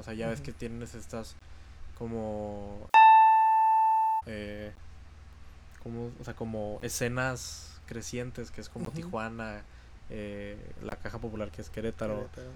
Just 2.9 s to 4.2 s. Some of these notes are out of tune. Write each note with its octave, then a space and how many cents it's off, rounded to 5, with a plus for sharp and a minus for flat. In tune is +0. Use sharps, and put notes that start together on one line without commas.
A5 +5